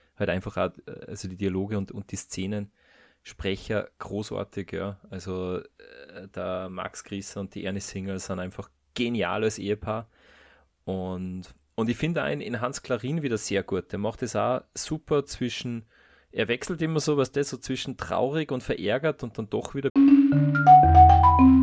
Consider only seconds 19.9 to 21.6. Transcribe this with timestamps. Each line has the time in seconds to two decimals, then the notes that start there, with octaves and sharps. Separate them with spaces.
19.96 C#4
20.08 D4
20.32 D3
20.55 F6
20.67 F#5
20.83 E2
20.95 F#5
21.10 G5
21.23 B5
21.39 C4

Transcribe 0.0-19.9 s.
Halt einfach auch, also die Dialoge und, und die Szenen. Sprecher großartig, ja. Also äh, der Max Grieser und die Ernie Singer sind einfach genial als Ehepaar. Und, und ich finde einen in Hans Klarin wieder sehr gut. Der macht es auch super zwischen er wechselt immer so, was das so zwischen traurig und verärgert und dann doch wieder